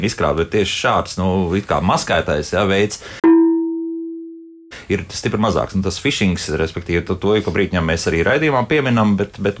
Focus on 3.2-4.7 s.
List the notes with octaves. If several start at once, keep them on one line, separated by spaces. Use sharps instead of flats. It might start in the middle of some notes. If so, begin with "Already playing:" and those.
E4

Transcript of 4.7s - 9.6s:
ir stipri mazāks. Un tas phishing, respektīvi, to, to ik pa brītņam mēs arī raidījumā pieminam, bet, bet,